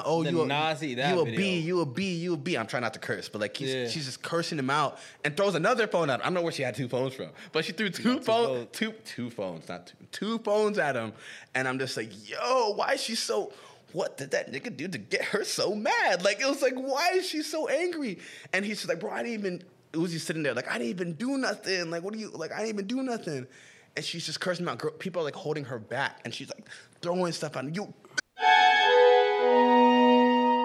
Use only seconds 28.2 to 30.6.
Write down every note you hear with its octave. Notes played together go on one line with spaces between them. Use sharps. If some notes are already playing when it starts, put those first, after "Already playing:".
A4 F#5 G#5 A5 G6 G#6
G#4 B4 F#5
B3 D#5 A#5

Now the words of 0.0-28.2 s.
Oh, The you a, Nazi, that you a video. B, you a B, you a B. I'm trying not to curse, but like he's, Yeah. she's just cursing him out and throws another phone at him. I don't know where she had two phones from, but she threw two phones. two two phones, not two, two phones at him. And I'm just like, yo, why is she so? What did that nigga do to get her so mad? Like it was like, why is she so angry? And he's just like, bro, I didn't even. Uzi sitting there like, I didn't even do nothing. Like, what do you like? I didn't even do nothing. And she's just cursing out. Girl, people are like holding her back, and she's like throwing stuff on you.